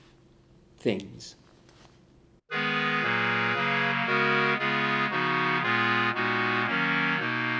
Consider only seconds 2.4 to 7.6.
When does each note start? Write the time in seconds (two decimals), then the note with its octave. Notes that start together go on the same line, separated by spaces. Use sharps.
2.51 D#3 G#3 B3 G#4 B4
3.02 A#2 F#3 A#3
3.55 C#3 F#3 A#3
4.06 C#3 G#3 B3 F#4 A#4
4.58 C#3 G#3 B3 F4 G#4
5.11 C#3 F3 B3 D#4 F#4
5.62 A#2 G#3 B3 F4 G#4
6.14 A#2 G#3 B3 D#4 F#4
6.66 D#3 F#3 A#3 C#4
7.19 B2 A#3 D#4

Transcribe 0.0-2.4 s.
things.